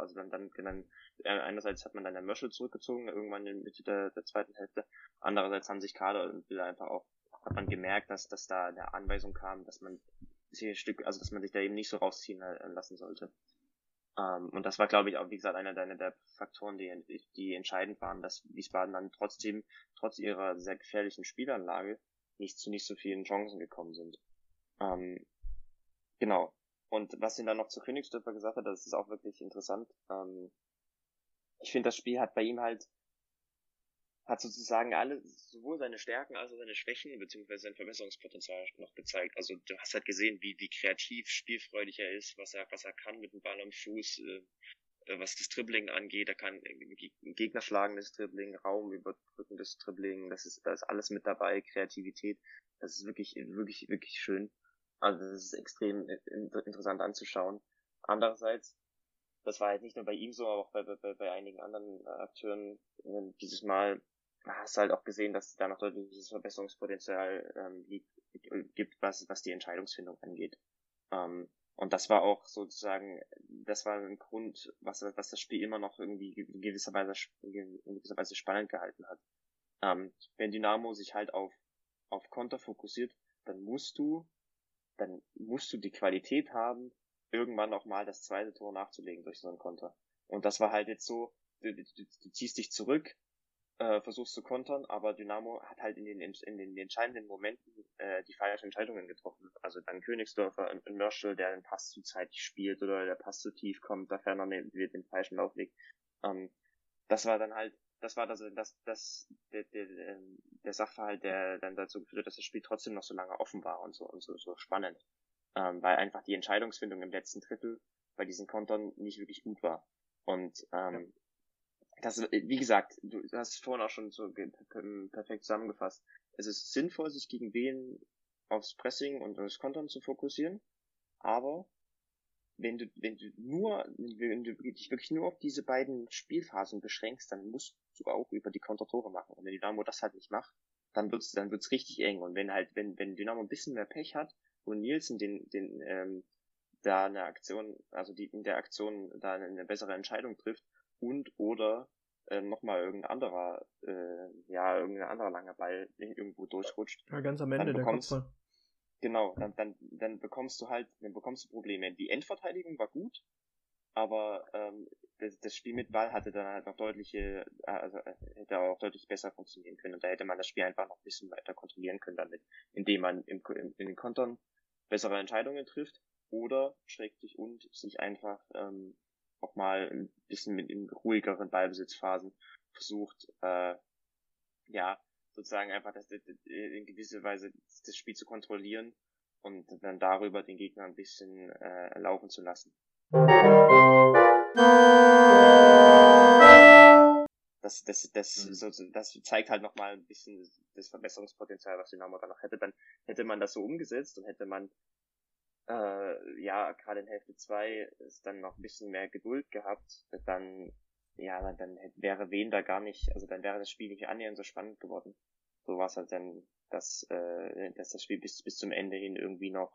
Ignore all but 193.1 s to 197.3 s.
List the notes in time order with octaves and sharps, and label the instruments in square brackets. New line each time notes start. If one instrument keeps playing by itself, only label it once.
[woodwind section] C3 D#3
C2 F#4 G4 A4 C#5 A#5
D#3 G3
C3 C6
F4 G#4 A#4 B4 D5
[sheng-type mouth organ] A#3 B3 G6
[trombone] G#3
[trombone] D4 [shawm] E5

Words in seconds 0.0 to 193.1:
Also dann, dann, dann äh, einerseits hat man dann der Möschel zurückgezogen, irgendwann in Mitte der, der zweiten Hälfte. Andererseits haben sich Kader und Bilder einfach auch hat man gemerkt, dass, dass da eine Anweisung kam, dass man sich ein Stück, also dass man sich da eben nicht so rausziehen äh, lassen sollte. Ähm, und das war, glaube ich, auch, wie gesagt, einer der, der Faktoren, die, die entscheidend waren, dass Wiesbaden dann trotzdem, trotz ihrer sehr gefährlichen Spielanlage, nicht zu nicht so vielen Chancen gekommen sind. Ähm, genau. Und was ihn dann noch zu Königsdörfer gesagt hat, das ist auch wirklich interessant. Ähm, ich finde, das Spiel hat bei ihm halt hat sozusagen alle, sowohl seine Stärken als auch seine Schwächen beziehungsweise sein Verbesserungspotenzial noch gezeigt. Also du hast halt gesehen, wie, wie kreativ, spielfreudig er ist, was er, was er kann mit dem Ball am Fuß, äh, äh was das Dribbling angeht. Er kann äh, Gegner schlagendes Dribbling, Raum überbrückendes Dribbling, das ist, da ist alles mit dabei, Kreativität. Das ist wirklich, wirklich, wirklich schön. Also das ist extrem äh, interessant anzuschauen. Andererseits, das war halt nicht nur bei ihm so, aber auch bei, bei, bei einigen anderen Akteuren dieses Mal hast du halt auch gesehen, dass da noch deutliches Verbesserungspotenzial ähm, liegt, gibt, was, was die Entscheidungsfindung angeht. Ähm, und das war auch sozusagen, das war ein Grund, was, was das Spiel immer noch irgendwie in gewisser Weise, in gewisser Weise spannend gehalten hat. Ähm, wenn Dynamo sich halt auf, auf Konter fokussiert, dann musst du, dann musst du die Qualität haben, irgendwann auch mal das zweite Tor nachzulegen durch so einen Konter. Und das war halt jetzt so, du, du, du ziehst dich zurück, äh, versuchst zu kontern, aber Dynamo hat halt in den, in den entscheidenden Momenten äh, die falschen Entscheidungen getroffen. Also dann Königsdorfer und Mörschel, der den Pass zu zeitig spielt oder der Pass zu tief kommt, da ferner den falschen Lauf legt. Ähm, das war dann halt, das war das, das, das der, der, der Sachverhalt, der dann dazu geführt hat, dass das Spiel trotzdem noch so lange offen war und so und so, so spannend. Ähm, weil einfach die Entscheidungsfindung im letzten Drittel bei diesen Kontern nicht wirklich gut war. Und ähm, das, wie gesagt, du hast es vorhin auch schon so perfekt zusammengefasst. Es ist sinnvoll, sich gegen wen aufs Pressing und das Kontern zu fokussieren, aber wenn du, wenn du nur, wenn du dich wirklich nur auf diese beiden Spielphasen beschränkst, dann musst du auch über die Kontertore machen. Und wenn Dynamo das halt nicht macht, dann wird's, dann wird's richtig eng. Und wenn halt, wenn, wenn Dynamo ein bisschen mehr Pech hat und Nielsen den, den, ähm, da eine Aktion, also die in der Aktion da eine bessere Entscheidung trifft, und oder äh, nochmal irgendein anderer, äh, ja, irgendein anderer langer Ball irgendwo durchrutscht. Ja, ganz am Ende bekommst, der Kopfball. Genau, dann, dann, dann bekommst du halt, dann bekommst du Probleme. Die Endverteidigung war gut, aber ähm, das, das Spiel mit Ball hatte dann halt noch deutliche, äh, also äh, hätte auch deutlich besser funktionieren können und da hätte man das Spiel einfach noch ein bisschen weiter kontrollieren können damit, indem man im, im, in den Kontern bessere Entscheidungen trifft oder schrägstrich und sich einfach ähm, auch mal ein bisschen mit in ruhigeren Ballbesitzphasen versucht, äh, ja, sozusagen einfach das, in gewisser Weise das Spiel zu kontrollieren und dann darüber den Gegner ein bisschen äh, laufen zu lassen.